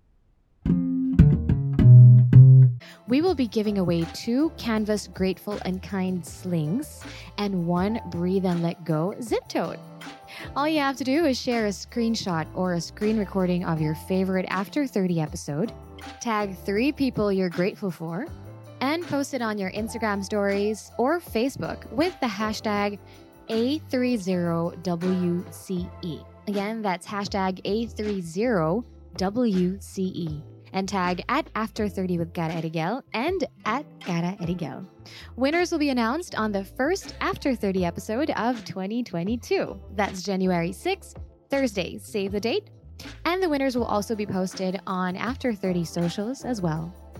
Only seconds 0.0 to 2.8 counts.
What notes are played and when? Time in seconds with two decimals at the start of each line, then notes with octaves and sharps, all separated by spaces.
0.66 F3 C4
1.19 D3
1.32 D#2
1.49 C#3
1.79 B2 G#3
2.33 C3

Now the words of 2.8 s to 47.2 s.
We will be giving away two canvas Grateful and Kind slings and one Breathe and Let Go zip tote. All you have to do is share a screenshot or a screen recording of your favorite After 30 episode, tag three people you're grateful for, and post it on your Instagram stories or Facebook with the hashtag A30WCE. Again, that's hashtag A30WCE. And tag at After 30 with Cara Erigel and at Cara Erigel. Winners will be announced on the first After 30 episode of 2022. That's January 6th, Thursday. Save the date. And the winners will also be posted on After 30 socials as well.